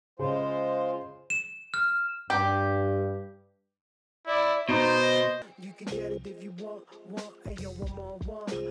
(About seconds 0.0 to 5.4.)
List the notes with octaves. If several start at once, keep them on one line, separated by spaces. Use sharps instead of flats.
C#3 G#3 F4 C5
E7
F6
G2 G4
E4 D5
B2 D#4 C5
D#5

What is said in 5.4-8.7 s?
you can get it if you want, want. Hey yo, I'm on one.